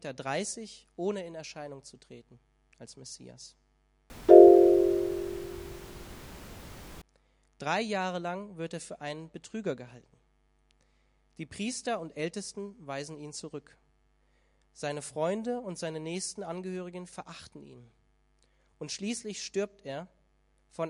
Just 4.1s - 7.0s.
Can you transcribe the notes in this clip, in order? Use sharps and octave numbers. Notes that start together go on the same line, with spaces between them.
F4 G4 A4 C5 D#5 F5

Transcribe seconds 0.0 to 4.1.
er 30, ohne in Erscheinung zu treten als Messias.